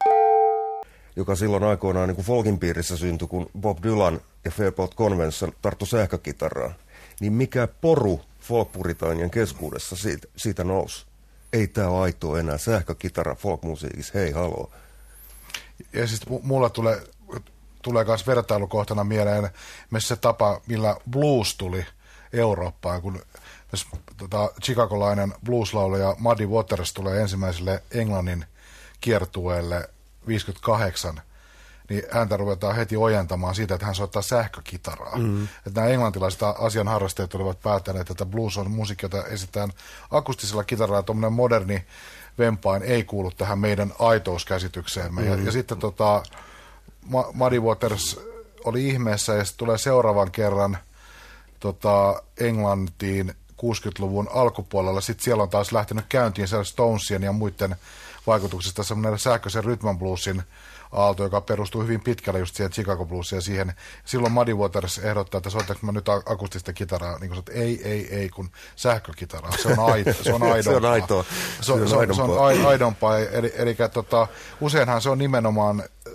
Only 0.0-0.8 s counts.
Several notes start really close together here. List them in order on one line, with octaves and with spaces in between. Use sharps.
G5 A4 F5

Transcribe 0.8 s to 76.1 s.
joka silloin aikoinaan niin kuin folkin piirissä syntyi, kun Bob Dylan ja Fairport Convention tarttu sähkökitaraan. Niin mikä poru folkpuritanien keskuudessa siitä, siitä nousi? Ei tämä ole aitoa enää sähkökitara folkmusiikissa, hei haloo. Ja siis mulla tulee tulee myös vertailukohtana mieleen myös se tapa, millä blues tuli Eurooppaan, kun myös, tota, chicagolainen blueslaulaja Muddy Waters tulee ensimmäiselle Englannin kiertueelle 58, niin häntä ruvetaan heti ojentamaan siitä, että hän soittaa sähkökitaraa. Mm. Että nämä englantilaiset asianharrastajat olivat päättäneet, että blues on musiikki, jota esitetään akustisella kitaralla, tuommoinen moderni vempain ei kuulu tähän meidän aitouskäsitykseemme. Mm. Ja, ja sitten tota, Muddy Waters oli ihmeessä ja sitten tulee seuraavan kerran tota, Englantiin 60-luvun alkupuolella. Sitten siellä on taas lähtenyt käyntiin Stonesien ja muiden vaikutuksista semmoinen sähköisen rytman bluesin aalto, joka perustuu hyvin pitkälle just siihen Chicago bluesiin ja siihen. Silloin Muddy Waters ehdottaa, että soitanko mä nyt akustista kitaraa, niin kuin että ei, ei, ei, kun sähkökitaraa. Se on, aito, se on aidompaa. se on aitoa. Se on, se on, se on aidompaa. Eli, eli tota, useinhan se on nimenomaan